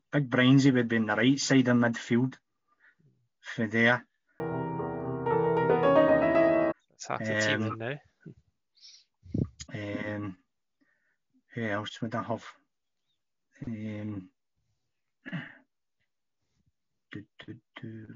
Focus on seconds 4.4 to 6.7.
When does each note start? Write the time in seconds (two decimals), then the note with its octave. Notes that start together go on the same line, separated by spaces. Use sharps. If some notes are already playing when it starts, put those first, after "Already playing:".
Already playing: E2 C3 E3 A#4
4.52 C3
4.79 E2
5.04 C3
5.26 A#4
5.30 E3 A4
5.44 A#4
5.57 C3 A#4
5.69 B3 B4
5.83 D#2 C#4 C#5
5.95 D#4 D#5
6.08 D#2 D#4 D#5
6.22 E4 E5
6.35 D#2 E4 E5